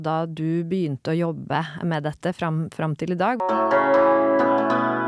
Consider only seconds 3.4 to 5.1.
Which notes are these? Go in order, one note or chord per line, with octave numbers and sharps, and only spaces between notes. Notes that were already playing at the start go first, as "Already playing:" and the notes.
Already playing: F#3
A2 A3
C#3 C#4
E3 E4
B2 B3
A3
B2 B3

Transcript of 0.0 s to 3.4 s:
da du begynte å jobbe med dette fram, fram, til i dag?